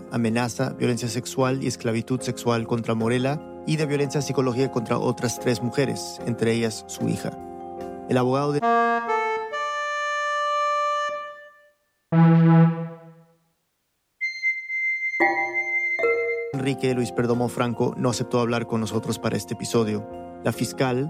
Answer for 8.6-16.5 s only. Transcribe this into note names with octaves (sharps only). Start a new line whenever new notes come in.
A#3
A4
D5
E3
C7
C7
F4 D#5 G5
A#4 E5